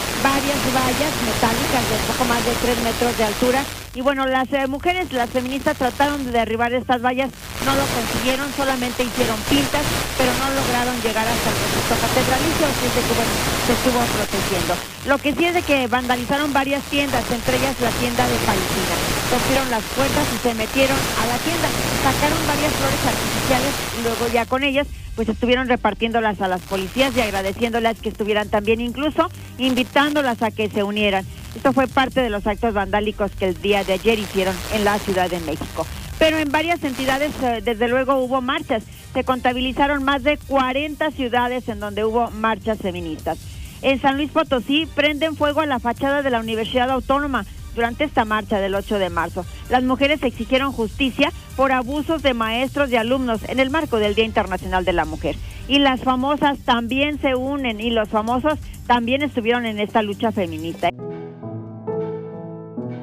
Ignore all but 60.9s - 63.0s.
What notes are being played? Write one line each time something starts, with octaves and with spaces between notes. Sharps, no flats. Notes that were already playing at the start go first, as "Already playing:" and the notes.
Already playing: B2
E3 G#4
A2
E3 A4
E3
B2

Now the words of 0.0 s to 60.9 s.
varias vallas metálicas de poco más de 3 metros de altura y bueno, las eh, mujeres, las feministas trataron de derribar estas vallas, no lo consiguieron, solamente hicieron pintas, pero no lograron llegar hasta el recinto catedralicio, así que bueno, se estuvo protegiendo. Lo que sí es de que vandalizaron varias tiendas, entre ellas la tienda de Palestina. Rompieron las puertas y se metieron a la tienda, sacaron varias flores artificiales y luego ya con ellas pues estuvieron repartiéndolas a las policías y agradeciéndolas que estuvieran también, incluso invitándolas a que se unieran. Esto fue parte de los actos vandálicos que el día de ayer hicieron en la Ciudad de México. Pero en varias entidades, eh, desde luego, hubo marchas. Se contabilizaron más de 40 ciudades en donde hubo marchas feministas. En San Luis Potosí prenden fuego a la fachada de la Universidad Autónoma durante esta marcha del 8 de marzo. Las mujeres exigieron justicia por abusos de maestros y alumnos en el marco del Día Internacional de la Mujer. Y las famosas también se unen y los famosos también estuvieron en esta lucha feminista.